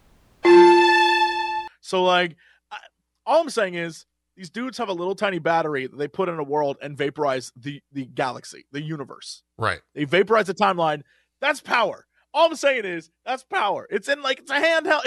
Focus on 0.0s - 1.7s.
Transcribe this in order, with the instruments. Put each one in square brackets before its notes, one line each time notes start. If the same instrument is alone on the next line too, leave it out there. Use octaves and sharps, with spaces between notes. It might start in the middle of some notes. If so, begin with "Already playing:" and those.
[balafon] F4 [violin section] A5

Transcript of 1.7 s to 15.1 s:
So like I, all I'm saying is these dudes have a little tiny battery that they put in a world and vaporize the the galaxy, the universe. Right. They vaporize the timeline. That's power. All I'm saying is that's power. It's in like it's a handheld.